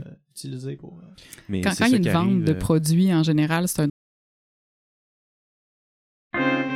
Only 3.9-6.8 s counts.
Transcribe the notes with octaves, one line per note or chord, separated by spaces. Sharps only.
C#3 C4 C#4 D#4 F4 C5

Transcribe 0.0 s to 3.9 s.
euh, utiliser pour... euh, Mais Quand, il y a une vente arrive, de euh, produits, en général, c'est un